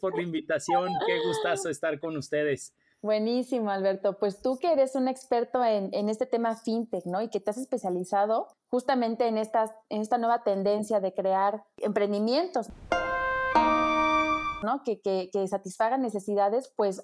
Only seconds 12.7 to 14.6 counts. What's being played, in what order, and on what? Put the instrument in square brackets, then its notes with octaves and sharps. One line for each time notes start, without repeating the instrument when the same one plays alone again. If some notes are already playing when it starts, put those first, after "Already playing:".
[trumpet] C5 [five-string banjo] F5
[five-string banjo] A#3 [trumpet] D#4 [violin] D6